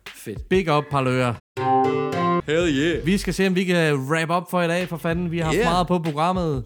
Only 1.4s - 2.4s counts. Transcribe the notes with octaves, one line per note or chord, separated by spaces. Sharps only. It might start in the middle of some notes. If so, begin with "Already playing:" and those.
C3
D3
F3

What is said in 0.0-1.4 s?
Fedt. Big up, Parlør.